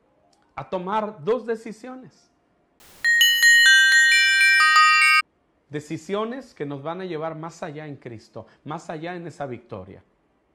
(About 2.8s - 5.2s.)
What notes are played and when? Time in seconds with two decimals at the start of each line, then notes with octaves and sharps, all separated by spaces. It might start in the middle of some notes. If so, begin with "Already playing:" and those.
3.05 A#6
3.21 F#7
3.43 A#6
3.66 G6
3.92 A#6
4.12 D7
4.41 D7
4.60 D#6
4.76 D#6
5.02 C#7